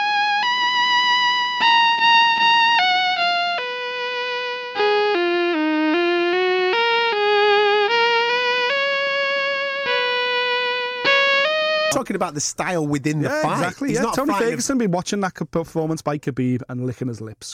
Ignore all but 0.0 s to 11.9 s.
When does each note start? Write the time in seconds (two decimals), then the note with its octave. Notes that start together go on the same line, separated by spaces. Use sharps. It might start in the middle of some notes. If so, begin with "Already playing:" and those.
Already playing: G#5
0.43 B5
1.61 A#5
2.01 A#5
2.40 A#5
2.79 F#5
3.18 F5
3.58 B4
4.76 G#4
5.15 F4
5.55 D#4
5.94 F4
6.33 F#4
6.73 A#4
7.12 G#4
7.90 A#4
8.30 B4
8.70 C#5
9.87 B4
11.05 C#5
11.45 D#5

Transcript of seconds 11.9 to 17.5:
talking about the style within the fight. exactly. He's yeah, not Tony frightened of- Ferguson be watching that performance by Khabib and licking his lips.